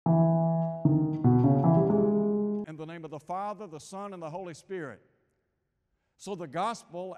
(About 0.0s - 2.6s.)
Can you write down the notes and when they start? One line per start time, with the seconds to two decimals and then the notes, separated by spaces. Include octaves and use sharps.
0.06 E3
0.85 D#3
1.24 B2
1.44 C#3
1.64 E3
1.77 G3
1.90 G#3